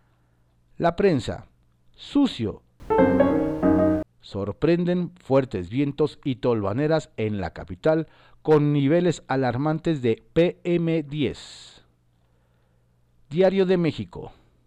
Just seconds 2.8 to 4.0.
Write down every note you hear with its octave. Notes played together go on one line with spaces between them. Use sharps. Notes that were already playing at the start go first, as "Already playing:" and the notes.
A4
F#2 C4 C5
C#4 C#5
D#3
F#2 D#4
D#4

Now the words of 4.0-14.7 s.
Sorprenden fuertes vientos y tolvaneras en la capital con niveles alarmantes de PM10. Diario de México.